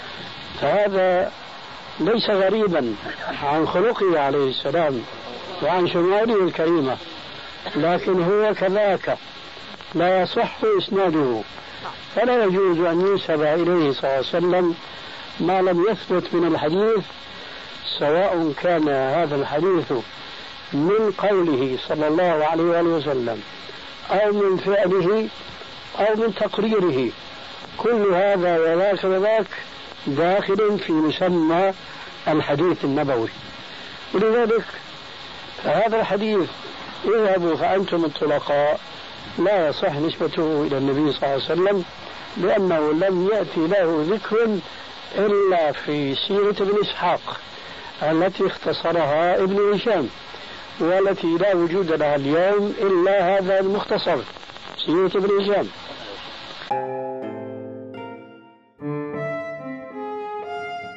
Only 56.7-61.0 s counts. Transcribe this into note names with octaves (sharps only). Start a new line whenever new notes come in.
C3 G#5
A2 C5
A#4 F5
D3
E5
C4
G#4
F5